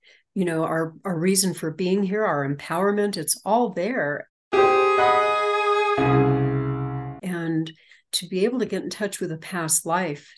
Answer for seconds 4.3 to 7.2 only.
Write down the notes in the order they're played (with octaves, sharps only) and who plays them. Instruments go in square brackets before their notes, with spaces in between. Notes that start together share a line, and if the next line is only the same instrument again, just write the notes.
[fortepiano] G4 C5 [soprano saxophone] G#4
[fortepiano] D#5 F#5 B5
C2 C#3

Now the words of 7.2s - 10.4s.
And to be able to get in touch with a past life